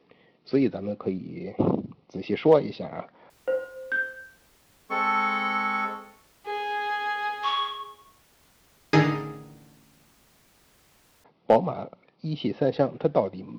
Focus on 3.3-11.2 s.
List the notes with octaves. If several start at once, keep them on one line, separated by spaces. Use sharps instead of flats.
C5
G6
G#3 C4 A4 C#6
G#4
C#6
A1 D3 D#3 D#4 G#4 D#6